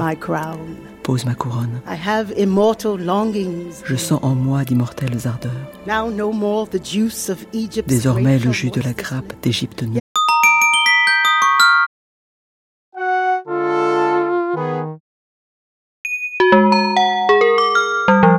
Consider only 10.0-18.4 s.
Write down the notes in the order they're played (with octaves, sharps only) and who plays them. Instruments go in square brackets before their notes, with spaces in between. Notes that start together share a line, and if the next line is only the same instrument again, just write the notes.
[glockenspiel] D#6
A#5
D7
D7
G7
B6
G6
D#6
C#6
F6
[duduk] F#4 [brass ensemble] F#5
[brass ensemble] D3 G#3 A4 [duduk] F4
[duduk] D#3 [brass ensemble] B3 G#4
[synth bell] D#7
F#4
G#3
A#5
F#5
G#4
A#4
D6
F6
G3
F3